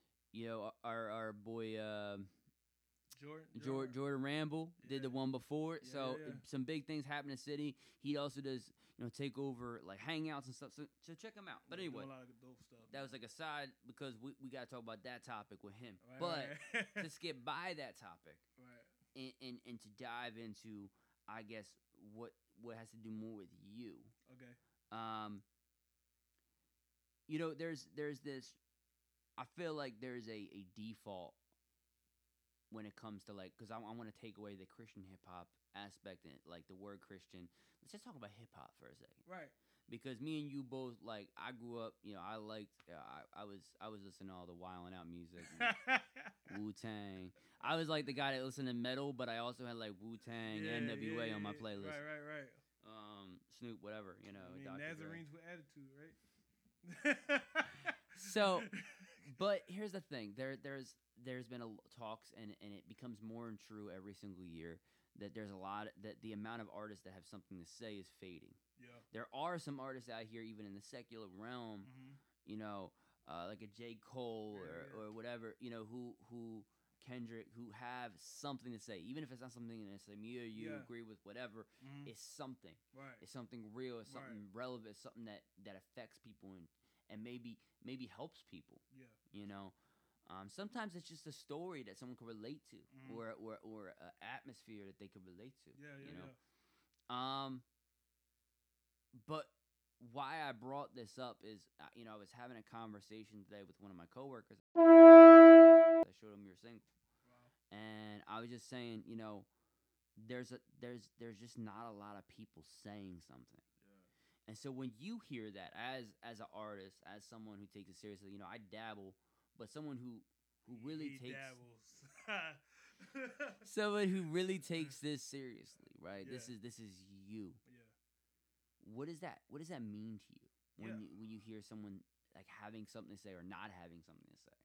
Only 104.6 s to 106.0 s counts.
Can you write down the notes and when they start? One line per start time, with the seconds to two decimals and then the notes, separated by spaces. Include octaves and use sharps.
104.78 E4